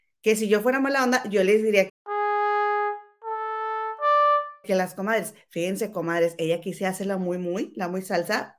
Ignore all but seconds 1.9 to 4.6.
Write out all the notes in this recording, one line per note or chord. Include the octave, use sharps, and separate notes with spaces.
G#4
A4
D5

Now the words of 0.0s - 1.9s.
que si yo fuera mala onda, yo les diría